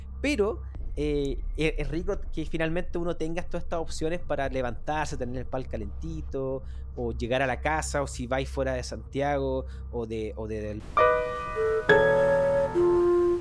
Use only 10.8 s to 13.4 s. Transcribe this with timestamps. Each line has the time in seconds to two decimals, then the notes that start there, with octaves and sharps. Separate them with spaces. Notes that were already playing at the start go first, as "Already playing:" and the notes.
10.97 B4 D#5 D6
11.56 A4
11.89 E1 A4 C#5 G#6
12.74 F4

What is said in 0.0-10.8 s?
Pero eh, es rico que finalmente uno tenga todas estas opciones para levantarse, tener el pal calentito, o llegar a la casa, o si vais fuera de Santiago, o, de, o del